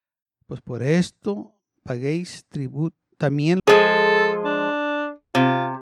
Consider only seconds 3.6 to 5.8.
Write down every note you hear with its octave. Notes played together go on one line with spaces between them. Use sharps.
F3 G#3 G#4 A4
D4
C3 F4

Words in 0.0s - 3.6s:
Pues por esto paguéis tributo, también